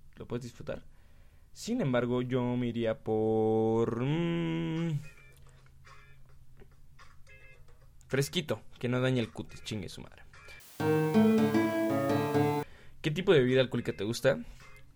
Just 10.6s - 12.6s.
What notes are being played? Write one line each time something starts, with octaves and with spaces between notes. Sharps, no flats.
D#3
A3
D3
E4
C#3
D3
D3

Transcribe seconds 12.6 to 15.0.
¿Qué tipo de bebida alcohólica te gusta?